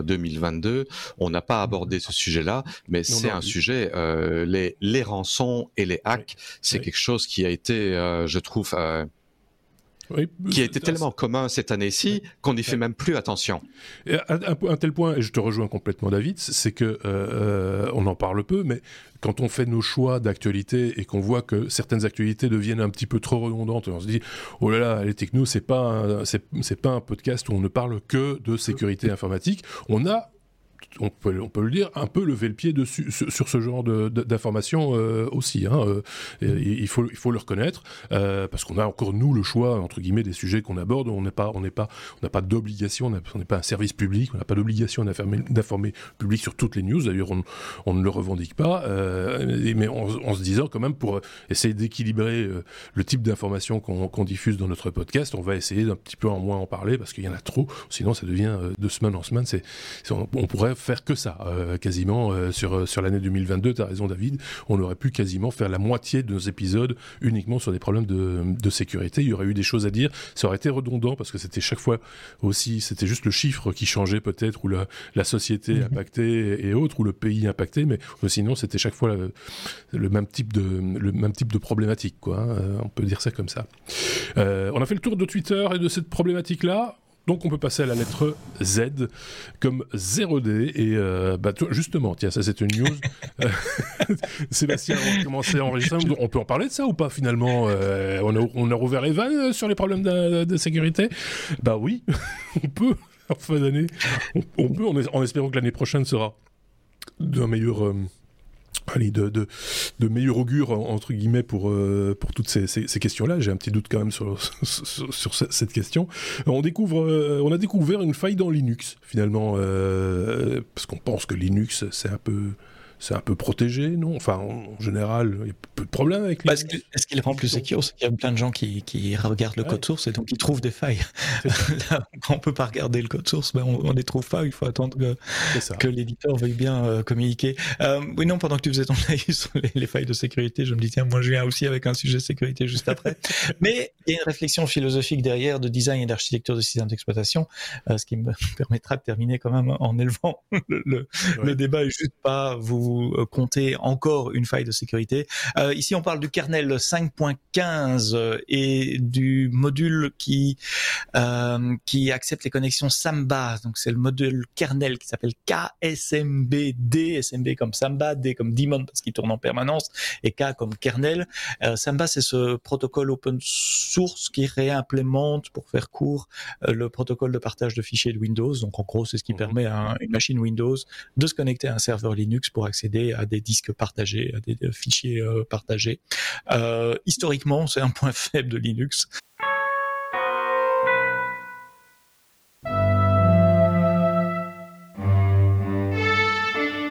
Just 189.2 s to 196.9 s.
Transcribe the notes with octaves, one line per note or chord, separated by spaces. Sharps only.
A4 C#5
B3 F#4 A#4 C5
B1 B4
G1 B3 E5
F3
G2
G2
A4
D4